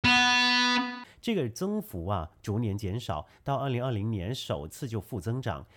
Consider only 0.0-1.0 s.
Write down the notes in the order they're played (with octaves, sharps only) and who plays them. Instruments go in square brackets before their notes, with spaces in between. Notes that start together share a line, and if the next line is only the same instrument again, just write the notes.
[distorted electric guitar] B3